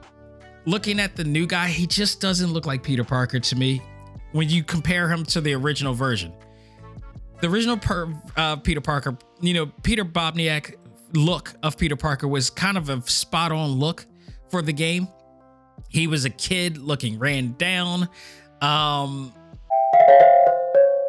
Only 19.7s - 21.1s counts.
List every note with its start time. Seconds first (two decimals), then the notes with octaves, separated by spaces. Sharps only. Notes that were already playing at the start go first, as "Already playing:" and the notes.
Already playing: E5 G5
19.93 F5
20.00 E5
20.08 C#5 F5
20.20 C5 E5
20.47 C5
20.75 C#5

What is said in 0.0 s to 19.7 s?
looking at the new guy, he just doesn't look like Peter Parker to me when you compare him to the original version. The original per, uh, Peter Parker, you know, Peter Bobniak look of Peter Parker was kind of a spot on look for the game. He was a kid looking ran down. Um,